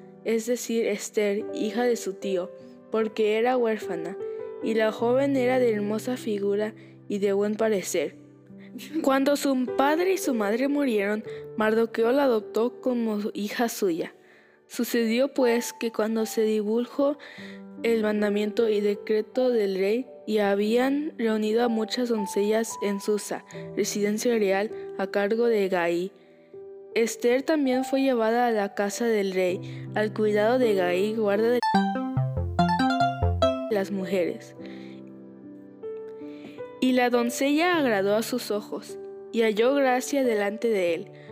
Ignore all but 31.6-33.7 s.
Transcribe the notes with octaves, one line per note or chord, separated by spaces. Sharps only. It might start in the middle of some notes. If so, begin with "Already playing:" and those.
A5
G3 G5
C4
C3
F2
F3 F5
A5
C4 G5
F5
C3 F5
F2
C4 E5